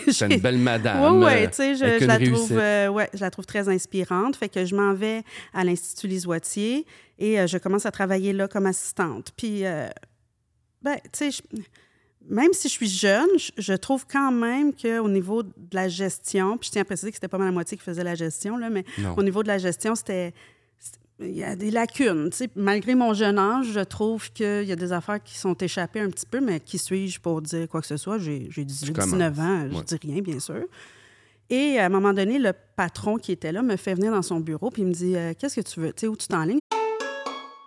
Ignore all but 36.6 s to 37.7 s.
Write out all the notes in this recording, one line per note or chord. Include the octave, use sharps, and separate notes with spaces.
A4
C#5
C#6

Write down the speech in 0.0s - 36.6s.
C'est une belle madame. oui, oui, euh, tu sais, je, je la trouve, euh, ouais, je la trouve très inspirante. Fait que je m'en vais à l'Institut Les Oitiers et euh, je commence à travailler là comme assistante. Puis, euh, ben, tu sais, je- même si je suis jeune, je, je trouve quand même qu'au niveau de la gestion, puis je tiens à préciser que c'était pas mal la moitié qui faisait la gestion, là, mais Non. au niveau de la gestion, c'était. Il y a des lacunes. Malgré mon jeune âge, je trouve qu'il y a des affaires qui sont échappées un petit peu, mais qui suis-je pour dire quoi que ce soit? J'ai j'ai 18, commences. 19 ans, je dis rien, bien sûr. Et à un moment donné, le patron qui était là me fait venir dans son bureau puis il me dit euh, Qu'est-ce que tu veux? Tu sais, où tu t'enlignes?